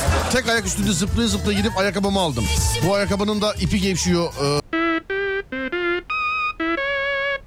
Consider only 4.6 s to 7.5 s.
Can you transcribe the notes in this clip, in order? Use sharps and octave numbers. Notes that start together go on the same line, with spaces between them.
E4
G4
C4
F4
D#6
E4
C#5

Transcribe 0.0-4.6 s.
Tek ayak üstünde zıplaya zıplaya gidip ayakkabımı aldım. Bu ayakkabının da ipi gevşiyor,